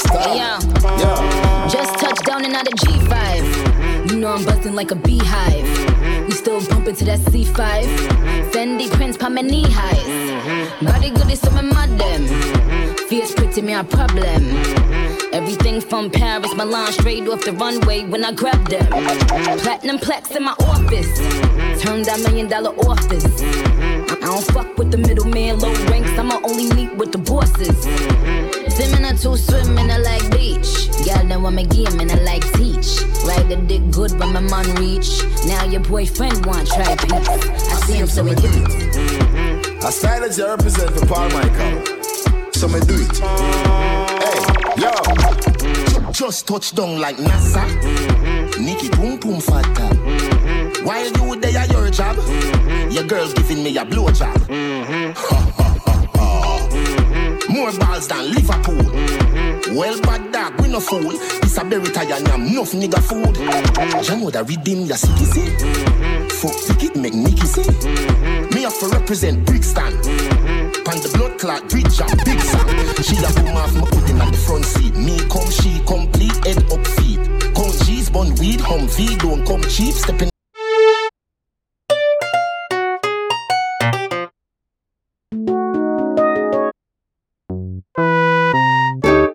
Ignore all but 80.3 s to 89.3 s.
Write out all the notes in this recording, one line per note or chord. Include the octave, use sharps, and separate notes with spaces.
A4
D5
F5
F5
F#4
G#4
A#5
F#5
A#2
G4
F3
A3
F#4
D#4
C#4
D#5
G#4
C#5
F#2
E3 B4
C3 A#5
D2 D#4 G4 A4 C#5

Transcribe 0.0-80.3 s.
stop. Yo. Yo. Just touched down in out G5. You know I'm buzzing like a beehive. We still bumping to that C5. Fendi prints pa my knee highs. Body good is some mud them. Fierce pretty me a problem. Everything from Paris, Milan, straight off the runway when I grab them. Platinum plaques in my office. Turn that million dollar office. I don't fuck with the middleman, low ranks. I'ma only meet with the bosses. Swimming a two swimming I like beach. Girl, then want me game and I like teach. Ride the dick good but my man reach. Now your boyfriend want try peace. I see him so we do it. Mm-hmm. A silence you represent for Paul Michael. So me do it. Mm-hmm. Hey, yo. Mm-hmm. Just touch down like NASA. Nikki boom boom fatta. While you there at your job, your girl giving me a blow job. More balls than Liverpool. Well, bad dog, we no fool. It's a berry tire and I'm enough nigga food. You know that redeem your city, see? Fuck ticket make Nicky see. Me have to represent Brixton. Pan the blood clot, bridge and big song. She a boom off my pudding on the front seat. Me come, she complete, head up feet. Count cheese, bun weed, Humvee, don't come cheap. Stepping